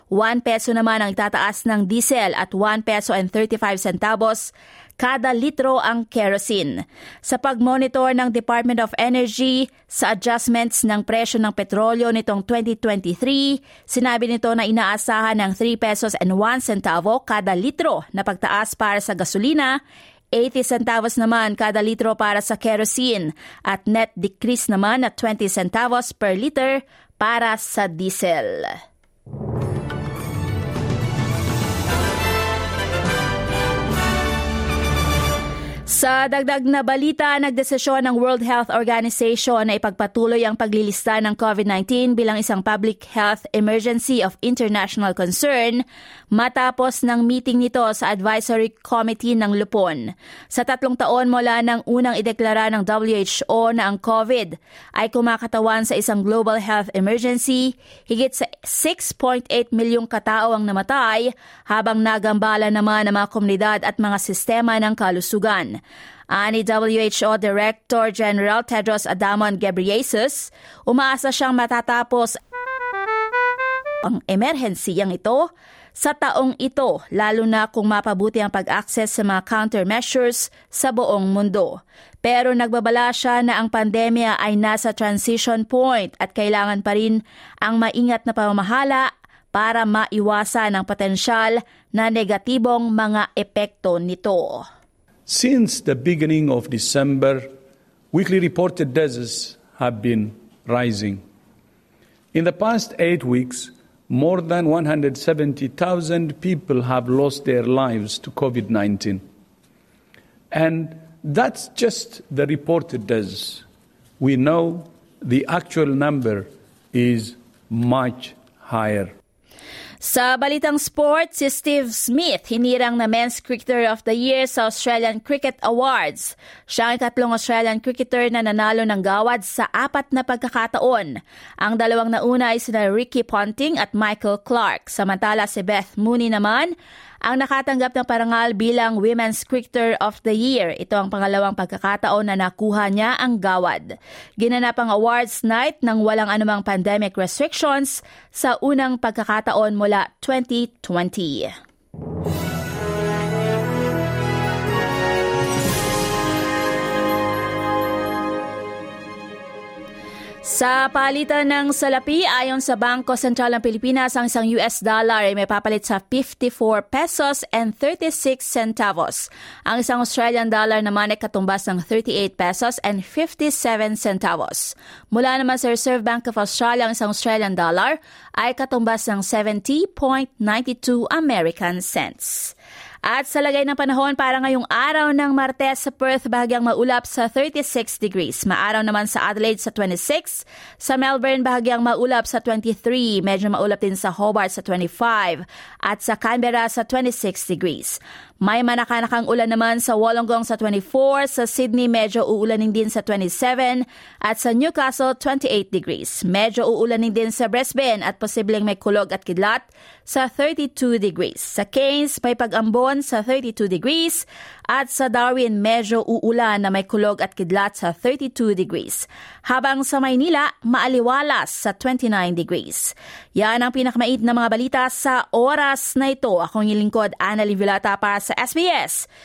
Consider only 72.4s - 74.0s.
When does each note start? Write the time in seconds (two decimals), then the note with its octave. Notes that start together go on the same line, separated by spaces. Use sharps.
72.53 B4
72.66 C5
72.80 B4
72.93 G4
73.07 A4
73.33 B4
73.59 C5
73.85 D5